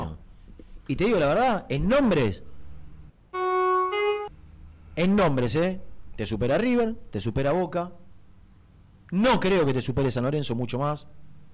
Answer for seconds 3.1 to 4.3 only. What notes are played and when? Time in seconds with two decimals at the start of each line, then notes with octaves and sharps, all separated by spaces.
3.34 F#4
3.92 G#4